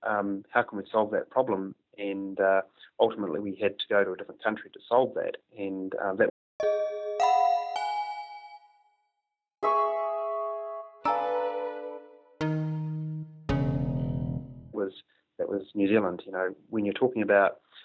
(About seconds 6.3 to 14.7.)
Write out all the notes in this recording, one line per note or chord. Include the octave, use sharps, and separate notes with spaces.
G#4 D#5
F5 F#5 B5
G#5
G#4 E5 C#6
D4 A4 B4 F5 G#5 A#5 E6
D#3
E1 C#3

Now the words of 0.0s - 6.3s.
um, how can we solve that problem? And uh, ultimately, we had to go to a different country to solve that, and uh, that